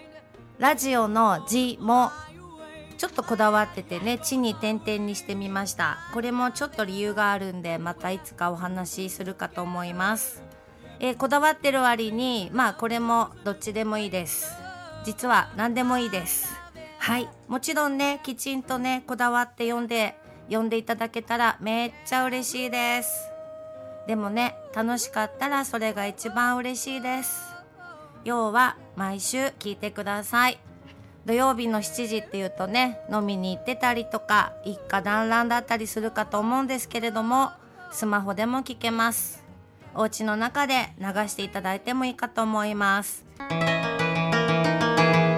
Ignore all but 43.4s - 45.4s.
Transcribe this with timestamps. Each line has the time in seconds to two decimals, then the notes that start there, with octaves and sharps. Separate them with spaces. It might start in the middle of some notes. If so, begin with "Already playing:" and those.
Already playing: C#4
43.50 E3
43.61 E5
43.66 C#4 D#5
43.83 A#3
43.99 E3 B4
44.15 E3
44.32 A#3 A#4
44.48 E3
44.64 D#4
44.81 A#3
44.97 E3 G#4
45.13 E3